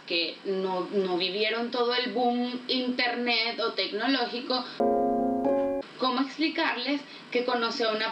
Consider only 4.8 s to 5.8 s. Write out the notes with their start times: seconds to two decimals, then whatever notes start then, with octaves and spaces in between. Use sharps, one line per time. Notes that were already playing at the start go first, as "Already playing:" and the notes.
Already playing: A#3 C4 F4 G#4 C#5 F5
4.93 C4
5.18 C4
5.44 C#4 F#4 C#5 G#5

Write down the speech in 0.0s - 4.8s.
que no, no vivieron todo el boom internet o tecnológico,